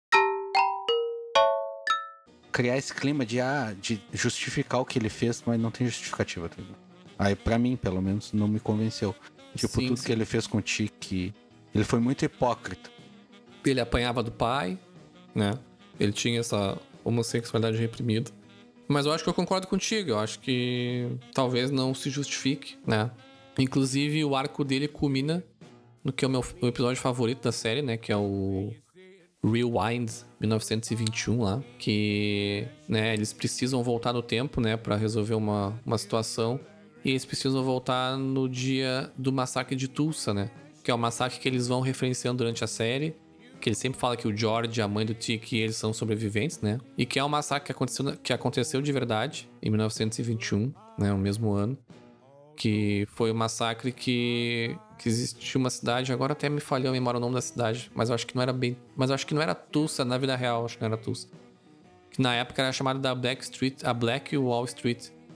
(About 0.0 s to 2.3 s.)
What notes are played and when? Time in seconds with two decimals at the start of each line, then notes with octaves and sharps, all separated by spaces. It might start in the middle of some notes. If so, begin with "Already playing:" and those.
0.12 G4 A5 A#5 E6 A#6
0.55 G5 A#5 B5
0.89 A#4
1.35 C#5 E5 A5 C#6
1.87 E6 A6